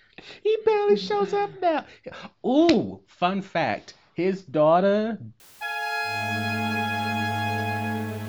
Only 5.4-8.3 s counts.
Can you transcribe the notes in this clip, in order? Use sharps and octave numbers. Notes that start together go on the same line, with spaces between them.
A4 F5 G#5
G#2 A3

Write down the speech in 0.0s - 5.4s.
He barely shows up now. Ooh, fun fact. His daughter,